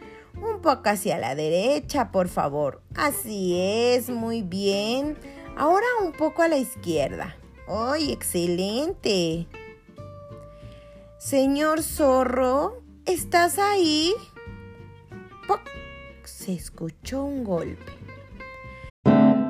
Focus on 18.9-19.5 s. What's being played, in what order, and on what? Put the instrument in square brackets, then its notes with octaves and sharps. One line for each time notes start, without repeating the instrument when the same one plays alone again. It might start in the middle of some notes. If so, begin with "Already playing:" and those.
[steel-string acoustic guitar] D3 A3 C4